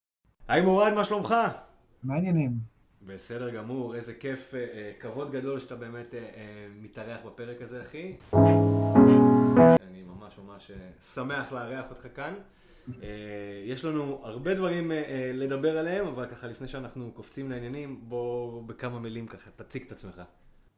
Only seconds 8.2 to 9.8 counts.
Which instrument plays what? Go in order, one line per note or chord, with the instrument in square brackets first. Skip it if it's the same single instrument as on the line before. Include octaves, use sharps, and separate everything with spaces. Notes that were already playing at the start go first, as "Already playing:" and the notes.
[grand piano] G#2 E3 C#4
B2 G#3 C#4
E3 B3